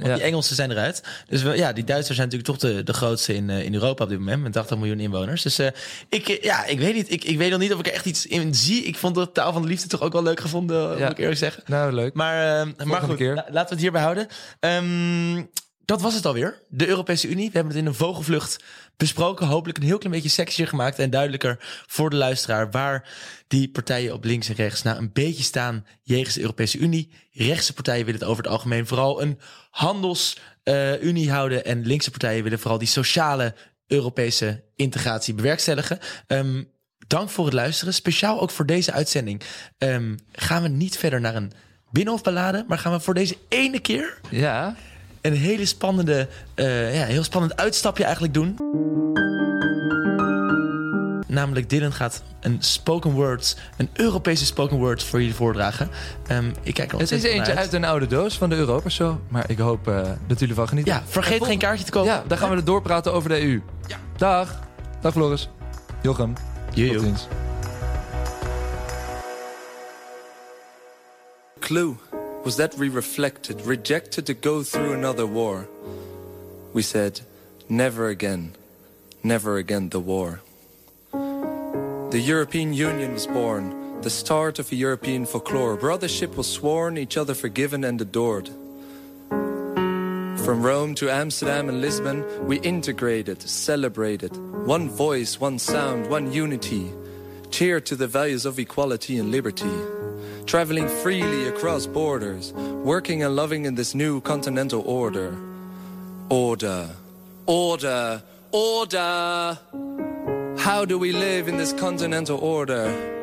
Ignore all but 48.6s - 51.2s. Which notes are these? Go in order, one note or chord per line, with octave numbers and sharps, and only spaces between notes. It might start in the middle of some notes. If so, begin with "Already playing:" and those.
Already playing: D4
D#3
D#3
G3 G6
D4
D#3 G6
D#3
F6
G3
D#6
D4
D#3 F6
D#3
G3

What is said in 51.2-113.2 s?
Namelijk Dylan gaat een spoken words, een Europese spoken words voor jullie voordragen. Um, ik kijk er Het is eentje uit. uit een oude doos van de Europa Show. Maar ik hoop uh, dat jullie van genieten. Ja, vergeet geen kaartje te kopen. Ja, dan gaan we er doorpraten over de EU. Ja. Dag. Dag Floris. Jochem. Tot ziens. Clue was that we reflected, rejected to go through another war. We said... Never again, never again the war. The European Union was born, the start of a European folklore. Brothership was sworn, each other forgiven and adored. From Rome to Amsterdam and Lisbon, we integrated, celebrated. One voice, one sound, one unity. Cheered to the values of equality and liberty. Traveling freely across borders, working and loving in this new continental order. Order. Order, order. How do we live in this continental order?